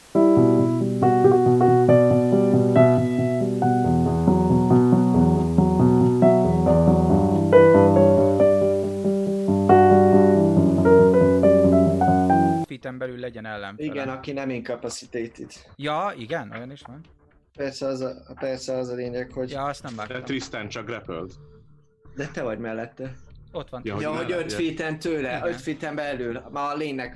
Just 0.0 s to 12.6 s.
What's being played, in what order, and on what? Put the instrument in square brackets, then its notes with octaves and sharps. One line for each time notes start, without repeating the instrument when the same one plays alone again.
[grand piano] G3 E4
B2
B2
G3
B2 F#4
B2 G4
F#4
B2
F#4
B2
B2 D5
B2
G3
B2
B2 E5
B2
B2
G3
B2 F#5
E2
E2
F#3
B2
B2
F#3
E2
E2
F#3
B2
B2
F#3 E5
E2
E2 D5
F#3
G2
E3
E3 B4
G2
G3 C#5
G2
G2 D5
G3
G3
G3
G3
G2
G2 F#4
G3
G2
E3
F#2
F#2
A#4
F#2
B4
F#2
G3 D5
F#2
E5
F#2
F#5
F#2
E3 G5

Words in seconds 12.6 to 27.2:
feet belül legyen ellenfele. Igen, aki nem incapacitated. Ja, igen, olyan is van. Persze az a, persze az a lényeg, hogy... Ja, azt nem De vágtam. Tristan csak grappled. De te vagy mellette. Ott van. Ja, Ja, Hogy hogy mellett, 5 ja. feet tőle, Igen. 5 feet belül, ma a lénynek